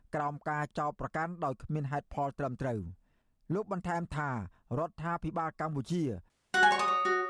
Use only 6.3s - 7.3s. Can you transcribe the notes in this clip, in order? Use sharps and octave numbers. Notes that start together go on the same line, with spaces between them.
F#4 F#5
G#5
C#5 C#6
D#6
C#5
F#4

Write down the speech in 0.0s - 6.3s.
ក្រោមការចោទប្រកាន់ដោយគ្មានហេតុផលត្រឹមត្រូវ។លោកបន្ថែមថារដ្ឋាភិបាលកម្ពុជា